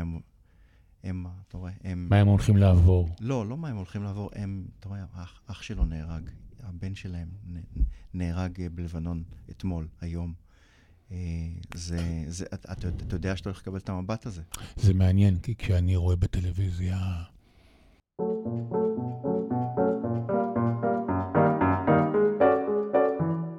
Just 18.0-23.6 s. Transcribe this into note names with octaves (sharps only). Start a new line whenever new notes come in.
F#3 A3
A#2
F#3 A3
B2
F#3 A3 C#4
B2
F#3 A3 C#4
A#2
G3 A#3
A#2
G3 A#3
F#2
D#3 G3 A#3 D#4
F#2
D#3 G3 A#3 D#4
G#3
C#4 F#4 A4 D5
G#3
C#4 F#4 A4 D5
E3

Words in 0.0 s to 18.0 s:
הם, הם, אתה רואה, הם... מה הם הולכים לעבור? לא, לא מה הם הולכים לעבור, הם, אתה רואה, אח, אח שלו נהרג, הבן שלהם נהרג בלבנון אתמול, היום. אה, זה, זה, אתה, אתה יודע שאתה הולך לקבל את המבט הזה. זה מעניין, כי כשאני רואה בטלוויזיה